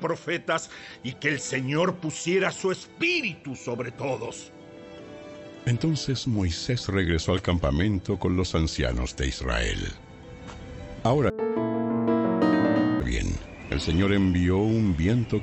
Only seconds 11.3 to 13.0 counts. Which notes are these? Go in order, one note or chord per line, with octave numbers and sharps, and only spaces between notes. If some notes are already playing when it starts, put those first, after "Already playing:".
Already playing: A3
A#3 A4
A#2 E4
A#3
A#2
A#3 E4
F#3
F#3 D#4
D#4
A2
D4
B2 D#4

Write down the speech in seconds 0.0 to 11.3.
profetas y que el Señor pusiera su espíritu sobre todos. Entonces Moisés regresó al campamento con los ancianos de Israel. Ahora